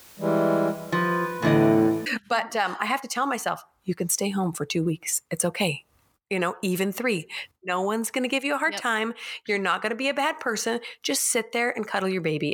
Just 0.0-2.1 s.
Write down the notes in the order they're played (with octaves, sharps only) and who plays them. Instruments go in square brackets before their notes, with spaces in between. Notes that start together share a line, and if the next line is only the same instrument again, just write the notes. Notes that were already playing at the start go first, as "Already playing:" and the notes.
[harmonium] E3 G3 G#3
[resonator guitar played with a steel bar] F3 [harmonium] B4
[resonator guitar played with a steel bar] E2 D3 D#5 [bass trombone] A2